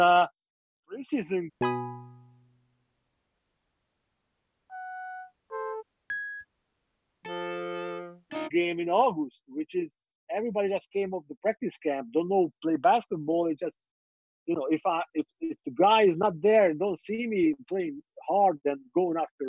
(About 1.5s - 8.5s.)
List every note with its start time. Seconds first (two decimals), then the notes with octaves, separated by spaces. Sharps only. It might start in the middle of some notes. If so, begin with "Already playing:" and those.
1.61 B2 G#5 B5 D#6
4.71 F#5
5.51 A4 C5
6.10 G#6
7.26 F3 A4
8.32 D4 D#4 F4